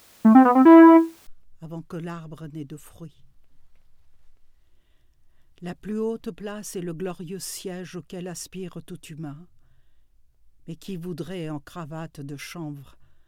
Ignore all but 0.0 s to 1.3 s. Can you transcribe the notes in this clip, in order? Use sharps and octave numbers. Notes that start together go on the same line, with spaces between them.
A3
C4
B3
C4
E4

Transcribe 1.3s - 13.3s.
avant que l'arbre n'ait de fruits. La plus haute place est le glorieux siège auquel aspire tout humain. Mais qui voudrait, en cravate de chanvre,